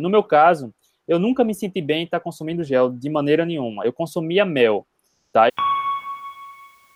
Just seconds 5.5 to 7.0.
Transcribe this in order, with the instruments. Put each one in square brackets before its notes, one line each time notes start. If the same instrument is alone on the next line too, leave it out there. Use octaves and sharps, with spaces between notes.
[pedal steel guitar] C#6